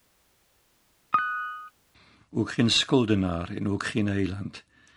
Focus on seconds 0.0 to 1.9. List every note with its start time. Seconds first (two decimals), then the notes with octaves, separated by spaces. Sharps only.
1.14 D#6 F#6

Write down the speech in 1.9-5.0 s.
ook geen skuldenaar en ook geen heiland.